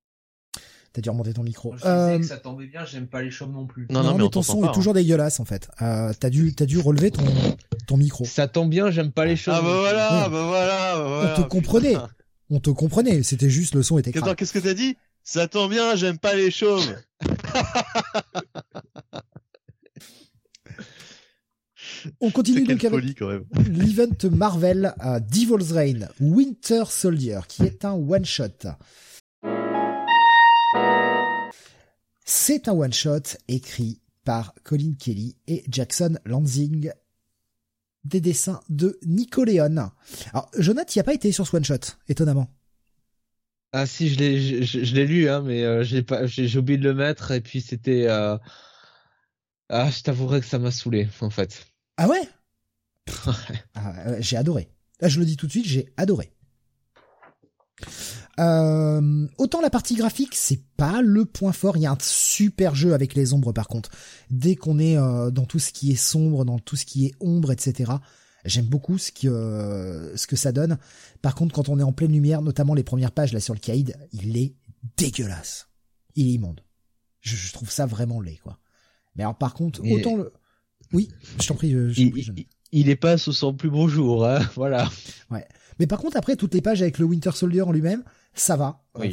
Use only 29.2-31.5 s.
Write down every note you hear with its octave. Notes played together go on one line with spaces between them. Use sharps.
A#2 G#3 C#4 E4
G#5
A#5
A#2 G#3 B3 E4 A#5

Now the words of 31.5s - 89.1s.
C'est un one shot écrit par Colin Kelly et Jackson Lansing. Des dessins de Nicoléon. Alors, Jonathan, y a pas été sur ce one shot, étonnamment. Ah si, je l'ai, je, je l'ai lu, hein, mais euh, j'ai pas, j'ai j'ai oublié de le mettre et puis c'était. Euh... Ah, je t'avouerai que ça m'a saoulé, en fait. Ah ouais Ah, euh, J'ai adoré. Là, je le dis tout de suite, j'ai adoré. Euh, autant la partie graphique, c'est pas le point fort. Il y a un super jeu avec les ombres, par contre. Dès qu'on est euh, dans tout ce qui est sombre, dans tout ce qui est ombre, etc. J'aime beaucoup ce que euh, ce que ça donne. Par contre, quand on est en pleine lumière, notamment les premières pages là sur le Caïd, il est dégueulasse. Il est immonde. Je, je trouve ça vraiment laid, quoi. Mais alors, par contre, autant le. Oui, je t'en prie. Je, je t'en Il, il, il est pas sous son plus beau jour, hein, voilà. Mais par contre, après, toutes les pages avec le Winter Soldier en lui-même, ça va. Oui.